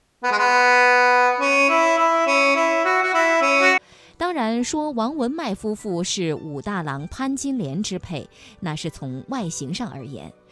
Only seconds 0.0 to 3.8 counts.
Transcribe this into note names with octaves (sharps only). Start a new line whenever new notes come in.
B3
G#3
B3
C#4
E4
E4
C#4
E4
F#4
F#4
E4
C#4
F#4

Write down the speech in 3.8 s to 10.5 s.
当然，说王文迈夫妇是武大郎潘金莲之配，那是从外形上而言。